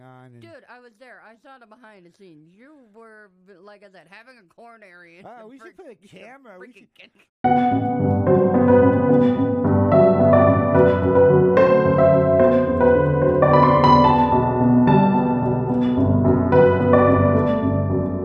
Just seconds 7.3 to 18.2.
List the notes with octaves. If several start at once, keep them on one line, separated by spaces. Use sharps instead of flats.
B3 F#5
A1
G2
F#3 C5
B3
B4
A1
B3
A1
G2
F#3 E5
B3
D5
A1
F#2 B4
F#2
B4
F#3
A3 C5
F#2
E5
F#2
B3 C5
E2
B4
D3
F#3 C5
D5
B3 B5
C6
E2
B5
B3 A5
B1
B2
G3 A5
B3
B1
B3
G1
F#2
F#3 B4
B3
D5
G1
A3
G1
F#2